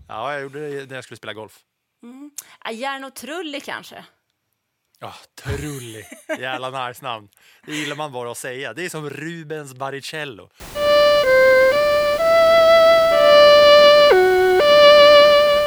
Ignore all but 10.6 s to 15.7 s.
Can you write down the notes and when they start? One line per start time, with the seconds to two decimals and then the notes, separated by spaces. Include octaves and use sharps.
10.79 D5
11.27 C5
11.74 D5
12.22 E5
13.17 D5
14.12 F#4
14.60 D5